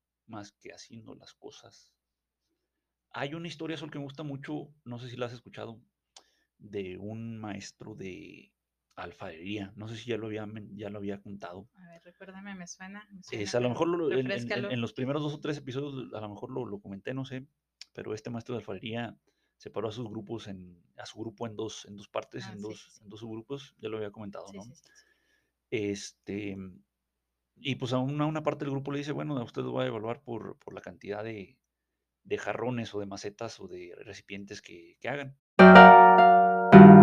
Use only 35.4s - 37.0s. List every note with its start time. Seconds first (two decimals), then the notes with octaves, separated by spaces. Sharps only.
35.59 F#2 D5 G5 F6
35.75 A#4 D5 F5 F#5
36.18 F5
36.72 G2 D#3 F4 F#4 F#5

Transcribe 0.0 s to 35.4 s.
más que haciendo las cosas. Hay una historia, Sol, que me gusta mucho, no sé si la has escuchado, de un maestro de alfarería. No sé si ya lo había, ya lo había contado. A ver, recuérdame, me suena. a lo mejor en, los primeros dos o tres episodios, a lo mejor lo, lo comenté, no sé, pero este maestro de alfarería separó a sus grupos en, a su grupo en dos, en dos partes, ah, en, dos, en dos subgrupos, ya lo había comentado, ¿no? Este, y pues a una, una, parte del grupo le dice, bueno, usted lo va a evaluar por, por la cantidad de, de, jarrones o de macetas o de recipientes que, hagan.